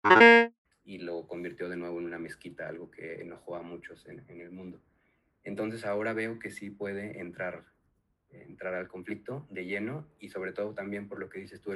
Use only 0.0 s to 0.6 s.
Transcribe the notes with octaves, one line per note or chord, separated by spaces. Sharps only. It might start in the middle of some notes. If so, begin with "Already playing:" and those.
G#2
F#3
A2
A#3